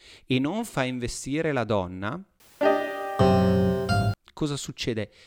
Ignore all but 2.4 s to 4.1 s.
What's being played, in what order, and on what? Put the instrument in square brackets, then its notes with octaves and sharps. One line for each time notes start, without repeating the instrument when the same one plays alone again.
[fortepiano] D4 G4 D#5
[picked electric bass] A#1 F#2 F#3 [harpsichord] C3
[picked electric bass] A1 G2 [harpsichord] F5